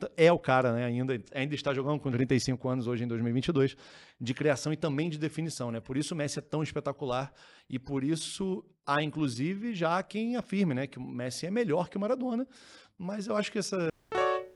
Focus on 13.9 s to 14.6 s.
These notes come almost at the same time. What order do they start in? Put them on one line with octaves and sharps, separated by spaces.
A4 F#4 C#5 D5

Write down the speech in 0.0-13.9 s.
é o cara, né? Ainda, ainda está jogando com 35 anos hoje em 2022, de criação e também de definição, né? Por isso o Messi é tão espetacular e por isso há inclusive já quem afirme, né, que o Messi é melhor que o Maradona, mas eu acho que essa